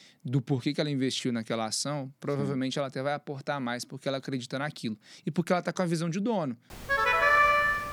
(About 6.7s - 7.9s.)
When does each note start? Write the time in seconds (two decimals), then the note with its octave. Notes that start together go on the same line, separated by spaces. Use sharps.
6.90 C#5
6.98 A4
7.05 B4
7.13 E5
7.21 D5